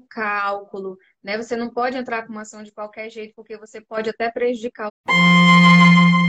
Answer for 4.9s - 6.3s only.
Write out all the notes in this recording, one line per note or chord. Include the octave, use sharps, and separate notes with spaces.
F3 C6